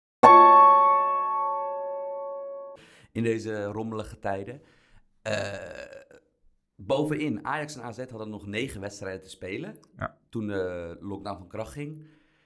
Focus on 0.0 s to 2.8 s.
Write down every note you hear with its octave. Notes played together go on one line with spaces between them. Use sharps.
C#5 A5 C#6